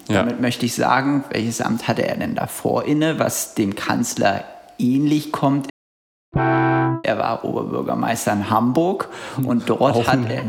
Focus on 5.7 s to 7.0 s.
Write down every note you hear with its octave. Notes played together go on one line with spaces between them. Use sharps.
C3 E4 F#4 A4 G5